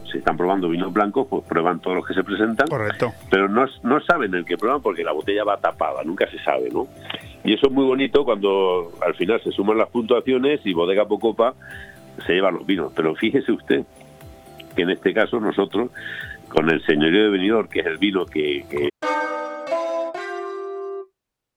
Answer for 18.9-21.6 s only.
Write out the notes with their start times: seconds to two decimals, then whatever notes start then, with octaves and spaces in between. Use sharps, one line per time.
19.02 B3 D4 D#4
19.67 C4 E4
20.14 F4 G4